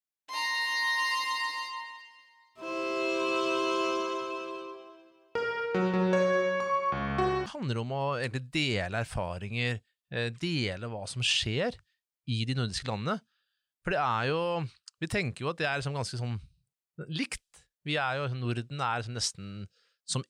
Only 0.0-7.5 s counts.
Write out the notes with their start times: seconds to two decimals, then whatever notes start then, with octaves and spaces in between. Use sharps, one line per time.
0.30 A#5 C6
2.60 E4 G4 C5
5.35 A#4
5.74 F#3
5.93 F#3
6.13 C#5
6.60 C#6
6.92 C#2
7.18 F#4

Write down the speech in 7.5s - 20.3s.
handler om å dele erfaringer, dele hva som skjer i de nordiske landene. For det er jo Vi tenker jo at det er liksom ganske sånn likt. Vi er jo, Norden er liksom nesten som